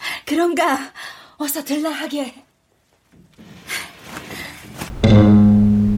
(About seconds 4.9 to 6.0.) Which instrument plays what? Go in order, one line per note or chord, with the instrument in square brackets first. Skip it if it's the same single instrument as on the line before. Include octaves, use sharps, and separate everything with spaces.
[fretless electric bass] A2
G#2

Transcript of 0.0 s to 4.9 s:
그런가? 어서 들라 하게.